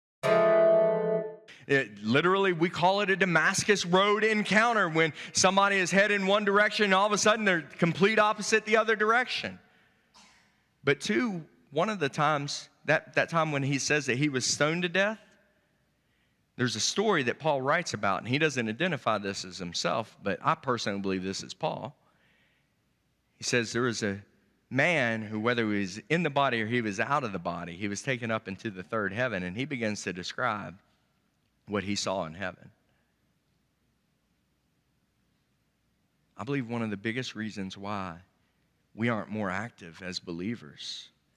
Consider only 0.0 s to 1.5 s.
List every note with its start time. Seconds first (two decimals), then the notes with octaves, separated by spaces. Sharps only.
0.23 E3 F3 G#3 A3